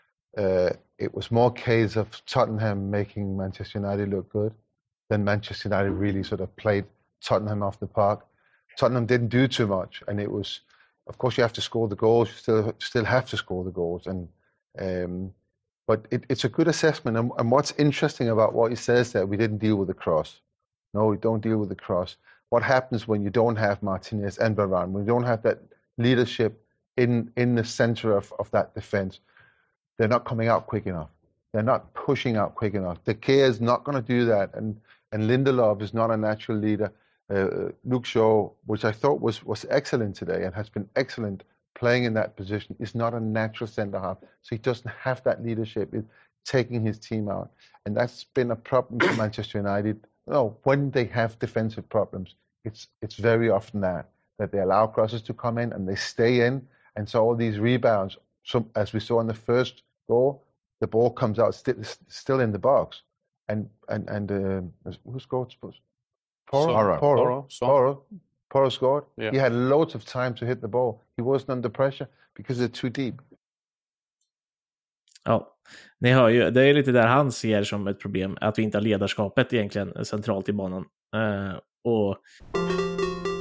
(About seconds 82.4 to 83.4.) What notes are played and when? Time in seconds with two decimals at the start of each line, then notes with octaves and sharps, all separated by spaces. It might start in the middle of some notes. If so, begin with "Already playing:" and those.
82.54 F3 F4 G4
82.70 F#4
82.78 G4
82.98 G4
83.02 F#4
83.25 G4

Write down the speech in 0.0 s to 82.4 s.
uh, it was more case of Tottenham making Manchester United look good than Manchester United really sort of played Tottenham off the park. Tottenham didn't do too much, and it was, of course, you have to score the goals. You still still have to score the goals, and um, but it, it's a good assessment. And, and what's interesting about what he says that we didn't deal with the cross. No, we don't deal with the cross. What happens when you don't have Martinez and Varane, when you don't have that leadership in in the center of, of that defense? They're not coming out quick enough. They're not pushing out quick enough. De Gea is not going to do that, and and Lindelof is not a natural leader. Uh, Luke Shaw, which I thought was was excellent today and has been excellent playing in that position, is not a natural centre half. So he doesn't have that leadership in taking his team out, and that's been a problem for Manchester United. No, when they have defensive problems, it's it's very often that that they allow crosses to come in and they stay in, and so all these rebounds. So as we saw in the first goal, the ball comes out still still in the box, and and and uh, who scored? Poro. Poro, Poro, Poro, Poro scored. Yeah. He had loads of time to hit the ball. He wasn't under pressure because it's too deep. Ja, ni hör ju, det är lite där han ser som ett problem, att vi inte har ledarskapet egentligen centralt i banan. Eh, och